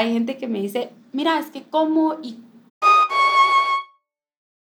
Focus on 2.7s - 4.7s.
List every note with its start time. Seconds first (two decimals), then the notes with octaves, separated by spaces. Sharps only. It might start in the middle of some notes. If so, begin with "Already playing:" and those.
2.83 D#6
3.12 C#6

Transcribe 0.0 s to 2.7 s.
Hay gente que me dice, mira, es que como y